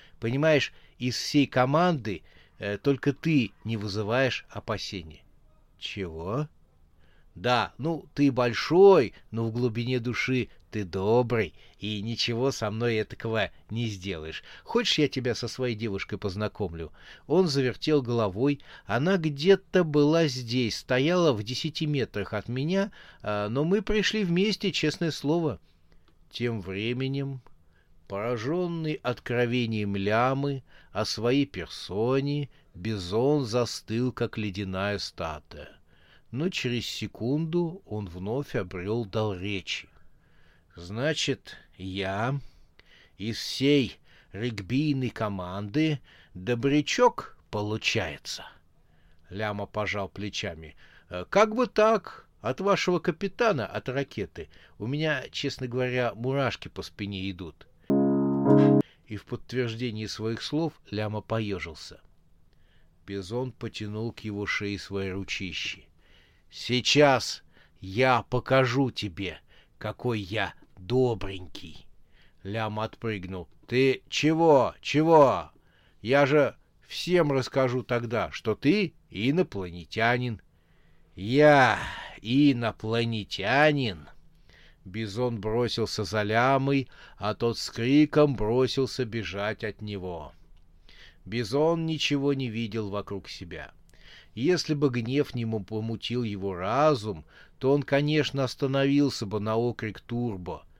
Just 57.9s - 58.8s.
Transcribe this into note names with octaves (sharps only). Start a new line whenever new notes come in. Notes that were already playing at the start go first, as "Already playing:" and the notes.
Already playing: C#2 C#3 G#3
C#3 G#3 D#4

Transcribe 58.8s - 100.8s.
И в подтверждении своих слов Ляма поежился. Бизон потянул к его шее свои ручищи. Сейчас я покажу тебе, какой я добренький. Лям отпрыгнул. Ты чего? Чего? Я же всем расскажу тогда, что ты инопланетянин. Я инопланетянин. Бизон бросился за лямой, а тот с криком бросился бежать от него. Бизон ничего не видел вокруг себя. Если бы гнев не помутил его разум, то он, конечно, остановился бы на окрик Турбо.